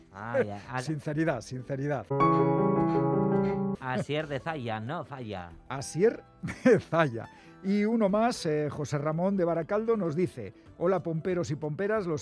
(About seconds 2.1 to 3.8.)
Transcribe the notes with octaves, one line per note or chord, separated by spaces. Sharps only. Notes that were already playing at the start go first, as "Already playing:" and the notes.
Already playing: C#3
E3 C#6
C#3
G3
E3
C#3
G3
G3
G3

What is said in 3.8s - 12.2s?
Asier de Zaya, no falla. Asier de Zaya. Y uno más, eh, José Ramón de Baracaldo, nos dice, hola pomperos y pomperas, los